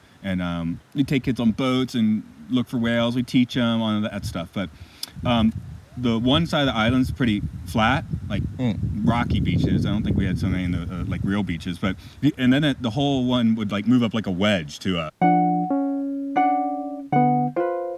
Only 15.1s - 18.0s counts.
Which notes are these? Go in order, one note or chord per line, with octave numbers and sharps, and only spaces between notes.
F3 D4 F#5
C#4
D4 F#5
D3 B3 F#5
F4 B4 C5